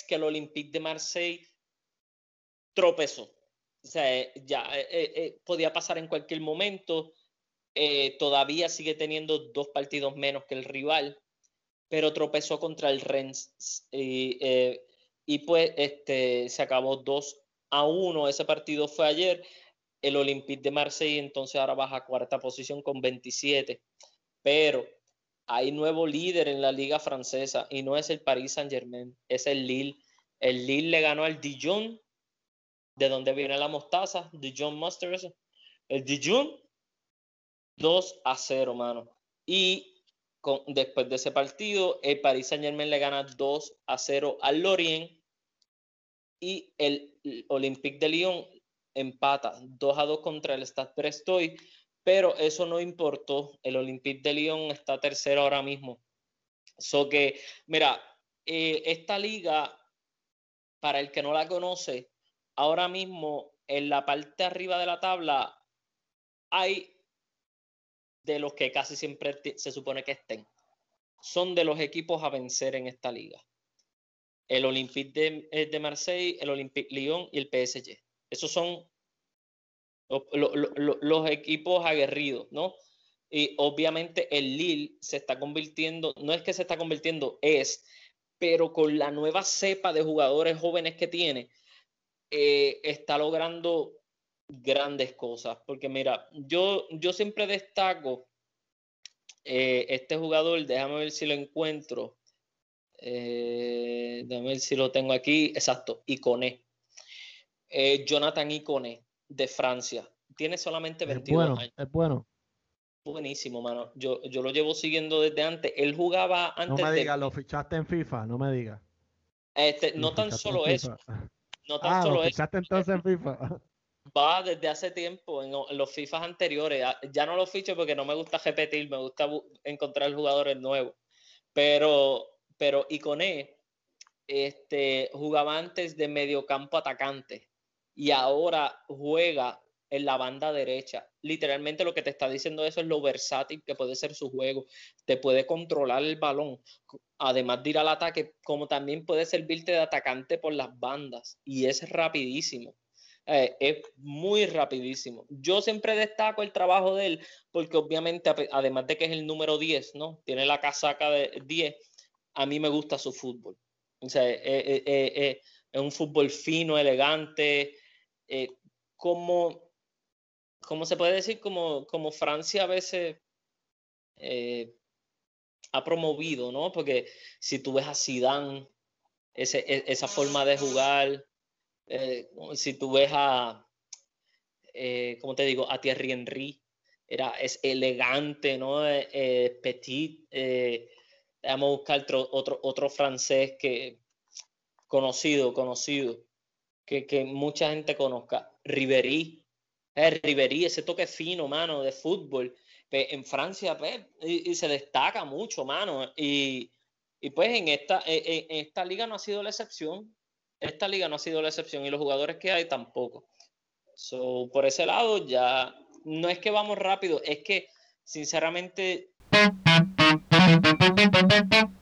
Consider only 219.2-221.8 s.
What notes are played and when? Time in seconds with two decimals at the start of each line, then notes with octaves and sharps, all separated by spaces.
219.34 G#3
219.66 E3
219.99 D#3
220.32 E3
220.39 F#3
220.47 E3
220.65 D#3
220.81 F#3
220.98 G#3
221.14 F#3
221.30 G#3
221.52 A3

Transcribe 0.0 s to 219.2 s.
que el Olympique de Marseille tropezó. O sea, eh, ya eh, eh, podía pasar en cualquier momento. todavía sigue teniendo dos partidos menos que el rival, pero tropezó contra el Rennes. y pues este, se acabó 2 a 1. Ese partido fue ayer. El Olympique de Marseille entonces ahora baja a cuarta posición con 27 pero hay nuevo líder en la liga francesa y no es el Paris Saint Germain, es el Lille. El Lille le ganó al Dijon, de donde viene la mostaza, Dijon Mustard. El Dijon 2 a 0, mano. Y después de ese partido, el Paris Saint Germain le gana 2 a 0 al Lorient y el Olympique de Lyon empata 2 a 2 contra el Stade Brestoy, pero eso no importó. El Olympique de Lyon está tercero ahora mismo. So que, mira, eh, esta liga, para el que no la conoce, ahora mismo en la parte arriba de la tabla hay de los que casi siempre se supone que estén. Son de los equipos a vencer en esta liga. El Olympique de, eh, de Marseille, el Olympique Lyon y el PSG. Esos son los, equipos aguerridos, ¿no? Y obviamente el Lille se está convirtiendo, no es que se está convirtiendo, es, pero con la nueva cepa de jugadores jóvenes que tiene, eh, está logrando grandes cosas. Porque mira, yo, yo siempre destaco eh, este jugador, déjame ver si lo encuentro. Eh, déjame ver si lo tengo aquí. Exacto, Iconé. Jonathan Iconé de Francia. Tiene solamente 22 años. Es bueno. Buenísimo, mano. Yo, yo lo llevo siguiendo desde antes. Él jugaba antes. No me digas, lo fichaste en FIFA, no me digas. Este, no tan solo eso. No tan ah, solo lo fichaste entonces en FIFA. Va desde hace tiempo en, los FIFA anteriores. Ah, ya no lo ficho porque no me gusta repetir, me gusta encontrar jugadores nuevos. Pero, pero Iconé este, jugaba antes de mediocampo atacante y ahora juega en la banda derecha. Literalmente lo que te está diciendo eso es lo versátil que puede ser su juego. Te puede controlar el balón, además de ir al ataque, como también puede servirte de atacante por las bandas. Y es rapidísimo. Eh, es muy rapidísimo. Yo siempre destaco el trabajo de él porque obviamente, además de que es el número 10, ¿no? Tiene la casaca de 10, a mí me gusta su fútbol. O sea, es un fútbol fino, elegante, eh, como, como se puede decir, como, como Francia a veces eh, ha promovido, ¿no? Porque si tú ves a Zidane, ese, e, esa forma de jugar, eh, si tú ves a, como te digo, a Thierry Henry, era, es elegante, ¿no? petit. vamos a buscar otro, otro, otro francés que conocido, conocido que, mucha gente conozca. Riverí, eh, Riverí, ese toque fino, mano, de fútbol. Pues, en Francia, pues, y, se destaca mucho, mano. Y, pues en esta, eh, eh, en, esta liga no ha sido la excepción. Esta liga no ha sido la excepción y los jugadores que hay tampoco. So, por ese lado, ya no es que vamos rápido, es que sinceramente,